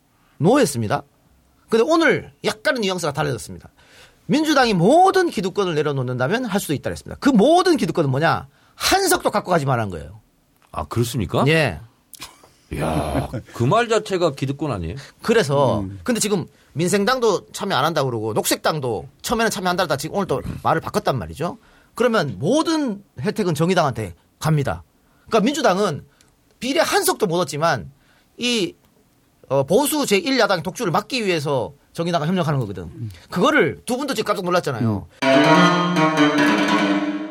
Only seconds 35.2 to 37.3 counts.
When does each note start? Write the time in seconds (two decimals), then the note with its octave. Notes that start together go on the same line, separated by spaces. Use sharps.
35.22 C3
35.33 D3
35.44 D#3
35.54 F3
35.96 D#3
36.17 D3
36.38 A#2
36.48 G#2
36.58 G2
36.68 G#2
36.78 G2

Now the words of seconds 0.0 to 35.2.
노했습니다. 근데 오늘 약간은 뉘앙스가 달라졌습니다. 민주당이 모든 기득권을 내려놓는다면 할 수도 있다 그랬습니다. 그 모든 기득권은 뭐냐? 한석도 갖고 가지 말한 거예요. 아 그렇습니까? 예. 야, 그 말 자체가 기득권 아니에요? 그래서 근데 지금 민생당도 참여 안 한다고 그러고 녹색당도 처음에는 참여 한다다 지금 오늘 또 말을 바꿨단 말이죠. 그러면 모든 혜택은 정의당한테 갑니다. 그러니까 민주당은 비례 한 석도 못 얻지만 이 어, 보수 제1야당 독주를 막기 위해서 정의당과 협력하는 거거든. 그거를 두 분도 지금 깜짝 놀랐잖아요.